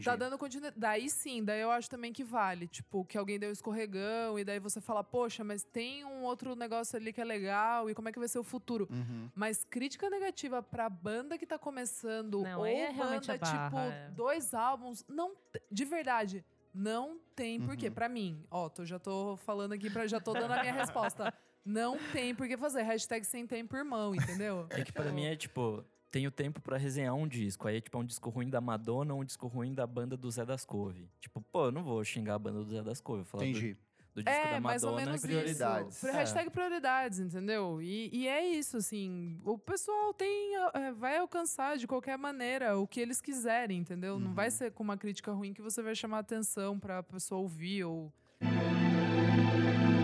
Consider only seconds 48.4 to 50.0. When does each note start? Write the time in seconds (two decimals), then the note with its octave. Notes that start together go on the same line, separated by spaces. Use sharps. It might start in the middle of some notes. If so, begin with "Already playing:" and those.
Already playing: A2 F3 B3 E4 A5
48.73 G5